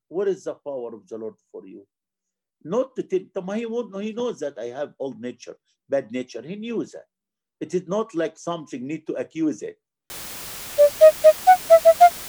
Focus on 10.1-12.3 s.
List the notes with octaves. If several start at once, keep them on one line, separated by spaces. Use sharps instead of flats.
D5
D#5
D#5
F#5
E5
E5
F5